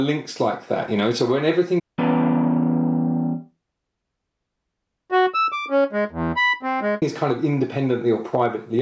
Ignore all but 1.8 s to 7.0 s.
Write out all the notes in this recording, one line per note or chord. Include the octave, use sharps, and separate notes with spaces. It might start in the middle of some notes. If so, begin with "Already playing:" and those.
E3 G3 B3 C#4 B4 D5
F#4
E6
D6
C#4
G#3
E2
B5
C4
G#3